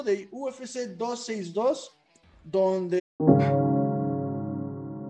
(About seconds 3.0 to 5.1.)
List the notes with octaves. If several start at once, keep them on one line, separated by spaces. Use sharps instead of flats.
D#3
G#2 C#3 F#3 C#4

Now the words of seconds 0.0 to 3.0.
de UFC 262, donde